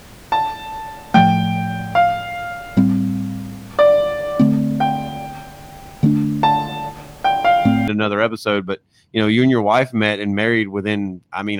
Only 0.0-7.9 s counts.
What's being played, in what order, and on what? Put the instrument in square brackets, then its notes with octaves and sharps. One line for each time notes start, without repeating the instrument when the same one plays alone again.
[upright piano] A5
[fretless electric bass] A2 F3 A3 [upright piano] G5
[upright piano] F5
[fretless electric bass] A2 G3 C4
[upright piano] D5
[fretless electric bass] D3 A3 C4
[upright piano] G5
[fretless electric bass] D3 A3 D4
[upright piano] A5
G5
F5
[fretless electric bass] A2 A3 C4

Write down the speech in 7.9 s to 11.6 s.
another episode, but you know, you and your wife met and married within, I mean,